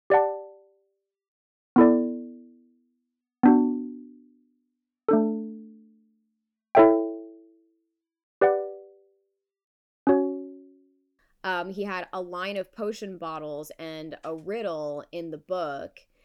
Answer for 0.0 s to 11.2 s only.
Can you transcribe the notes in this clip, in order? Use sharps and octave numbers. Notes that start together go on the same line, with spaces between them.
G4 D5 F#5 A5
B3 E4 A4 D5
B3 D4 F#4
A3 D4 A4
E4 A4 C#5 E5 G5
G4 B4 D5 F#5
C#4 F#4 C#5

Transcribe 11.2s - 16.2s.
Um, he had a line of potion bottles and a riddle in the book